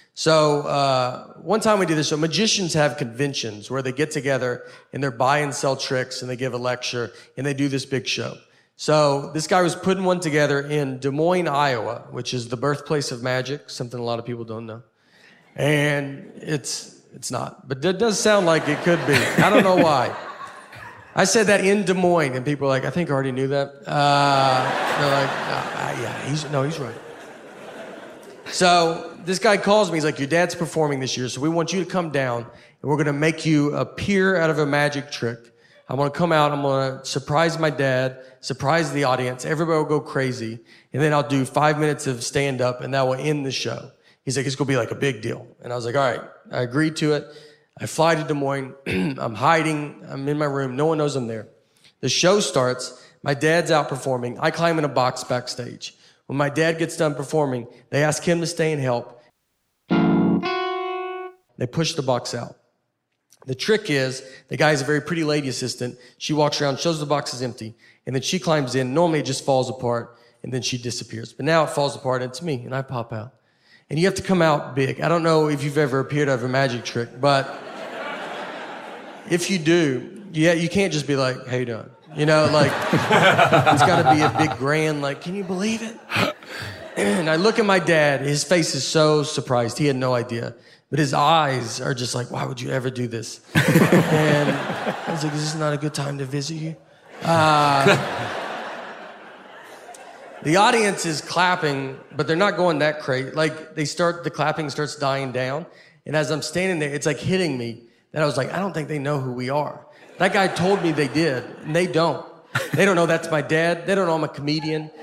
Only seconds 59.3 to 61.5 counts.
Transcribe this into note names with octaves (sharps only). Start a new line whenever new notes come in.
F#2 E3 A3 E4 F5
F4 F#4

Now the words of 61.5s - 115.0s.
They push the box out. The trick is the guy is a very pretty lady assistant. She walks around, shows the box is empty, and then she climbs in. Normally it just falls apart and then she disappears. But now it falls apart and it's me and I pop out. And you have to come out big. I don't know if you've ever appeared out of a magic trick, but if you do, yeah, you can't just be like, "Hey, done." You know, like it's got to be a big grand. Like, can you believe it? And I look at my dad. His face is so surprised. He had no idea, but his eyes are just like, "Why would you ever do this?" and I was like, "This "Is this not a good time to visit you?" Uh, the audience is clapping, but they're not going that crazy. Like they start, the clapping starts dying down, and as I'm standing there, it's like hitting me that I was like, I don't think they know who we are. That guy told me they did, and they don't. They don't know that's my dad. They don't know I'm a comedian.